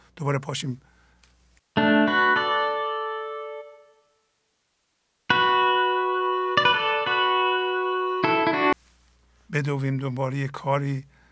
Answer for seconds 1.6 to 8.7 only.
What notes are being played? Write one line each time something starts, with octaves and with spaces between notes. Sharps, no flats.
A3 D4
F#4 B4
A4 D5
F#4 B4
D5
B4
A4 D5
F#4 B4
E4 A4
E4
D4 F#4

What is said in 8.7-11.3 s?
بدویم دوباره یه کاری